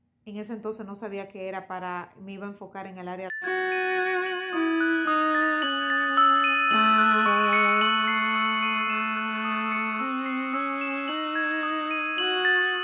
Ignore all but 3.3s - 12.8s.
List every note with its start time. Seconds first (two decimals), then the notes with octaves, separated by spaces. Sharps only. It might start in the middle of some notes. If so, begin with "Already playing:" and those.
Already playing: A6
3.44 F#4 G#6
3.72 D#7
3.98 G#6
4.26 F#7
4.53 E4 D#6
4.80 F#6
5.07 D#4 D#6
5.35 A6
5.62 C#4 F#7
5.90 A6
6.17 E6
6.44 D#7
6.71 A3 F#7
6.98 F#6
7.26 G#3 C#6
7.53 C#7
7.81 A3 F#7
8.08 C7
8.35 E6
8.63 D#7
8.89 A3 E7
9.17 F#6
9.45 D#6
9.72 C#7
9.99 C4 E6
10.26 C7
10.53 C#4 E6
10.81 E7
11.08 D#4 F#7
11.35 G#6
11.63 D#6
11.91 D#7
12.18 F#4 F#7
12.45 A6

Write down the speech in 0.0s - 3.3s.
en ese entonces no sabía que era para, me iba a enfocar en el área